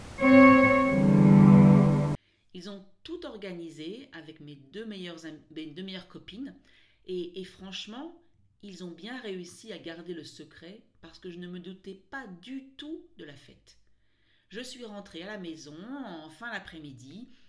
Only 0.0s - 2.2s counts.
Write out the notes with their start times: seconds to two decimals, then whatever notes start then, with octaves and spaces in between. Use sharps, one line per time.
0.20 C4 C#5
0.90 E2 D3 G3